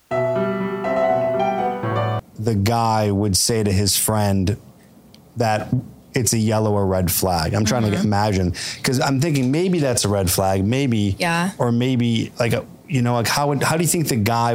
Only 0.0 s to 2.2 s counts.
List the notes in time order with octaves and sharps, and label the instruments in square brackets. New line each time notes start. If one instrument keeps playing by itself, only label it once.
[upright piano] B2 E5
G3
G3
C4 E5
E5
F#5
B2
E5
G3
G5
B3 F#5
A2
D5